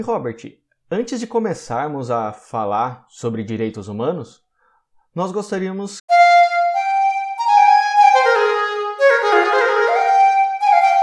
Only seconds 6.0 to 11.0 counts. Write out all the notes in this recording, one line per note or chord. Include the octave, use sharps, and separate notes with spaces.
F5
G5
A#5
G#5
G5
G#5
G#5
G5
C5
A#4
G#4
C#5
A#4
G#4
F4
G#4
C5
A#4
G#4
A#4
F5
G5
G#5
G5
F5
G5